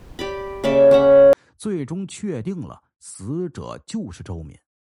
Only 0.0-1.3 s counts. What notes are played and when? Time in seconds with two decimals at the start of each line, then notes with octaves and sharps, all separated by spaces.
0.19 G4 D5 B5
0.64 C#3 A#3 D5 E5
0.91 C#4 E5 F#5